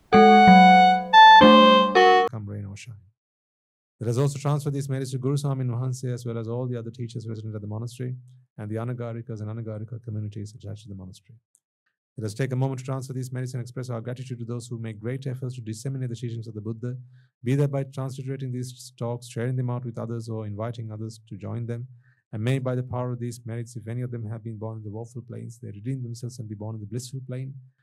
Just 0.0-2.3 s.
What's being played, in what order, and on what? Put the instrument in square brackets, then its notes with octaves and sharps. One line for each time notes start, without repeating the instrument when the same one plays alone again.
[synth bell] G#3 A4 [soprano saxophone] F#5
[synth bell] F#3
[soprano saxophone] A5
[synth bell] G3 A3 D4 [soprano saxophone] C5
[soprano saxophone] F#4 [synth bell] A#4 C#6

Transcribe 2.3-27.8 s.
come rain or shine. Let us also transfer these merits to Guru Swamin Wahanse as well as all the other teachers resident at the monastery and the Anagarikas and Anagarika communities attached to the monastery. Let us take a moment to transfer these merits and express our gratitude to those who make great efforts to disseminate the teachings of the Buddha, be that by transliterating these talks, sharing them out with others, or inviting others to join them and may by the power of these merits, if any of them have been born in the woeful planes, they redeem themselves and be born in the blissful plane.